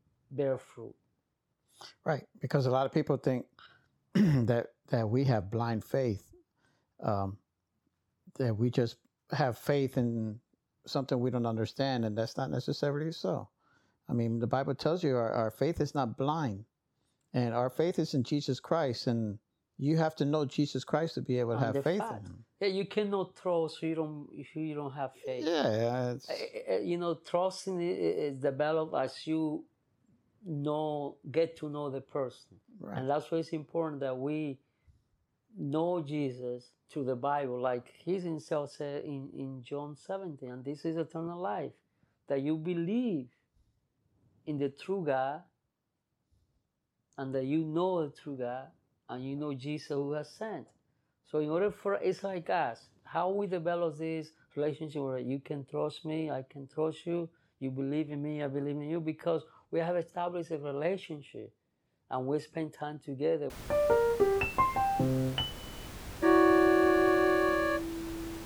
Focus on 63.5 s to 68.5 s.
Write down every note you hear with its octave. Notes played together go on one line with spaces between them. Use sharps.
D5
A#4
G4
E7
C6
G5
C3
F#7
E4 F#4 C#5 D5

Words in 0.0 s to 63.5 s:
bear fruit. Right, because a lot of people think that that we have blind faith, um, that we just have faith in something we don't understand, and that's not necessarily so. I mean, the Bible tells you our, our faith is not blind. and our faith is in Jesus Christ, and you have to know Jesus Christ to be able to And have faith fact- in Him. Yeah, you cannot trust if you don't if you don't have faith. Yeah, it's, Uh, You know, trusting is developed as you know get to know the person, Right. and that's why it's important that we know Jesus through the Bible, like He Himself said in in John 17, and this is eternal life, that you believe in the true God, and that you know the true God, and you know Jesus who has sent. So in order for it's like us, how we develop this relationship where you can trust me, I can trust you, you believe in me, I believe in you, because we have established a relationship and we spend time together.